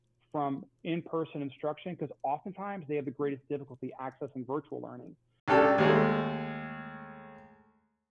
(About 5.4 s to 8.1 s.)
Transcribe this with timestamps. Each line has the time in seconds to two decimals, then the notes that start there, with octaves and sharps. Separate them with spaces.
5.48 C#2 D4 G4 A4
5.78 D#2 G#3 A3